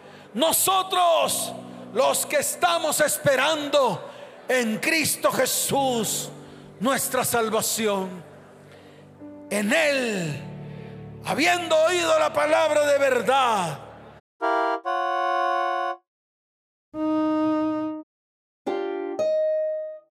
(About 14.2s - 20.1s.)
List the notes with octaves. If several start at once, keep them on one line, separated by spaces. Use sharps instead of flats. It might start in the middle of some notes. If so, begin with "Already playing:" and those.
E4 G4 A#4 F5
F4 C#5 F#5
D#4
D4 F4 G4 D5
D#5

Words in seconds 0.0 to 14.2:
Nosotros, los que estamos esperando en Cristo Jesús, nuestra salvación. En Él, habiendo oído la palabra de verdad,